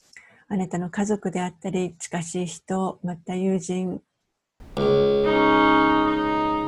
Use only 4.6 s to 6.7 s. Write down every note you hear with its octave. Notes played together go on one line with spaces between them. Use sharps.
C#2
C#4 D#4
D#4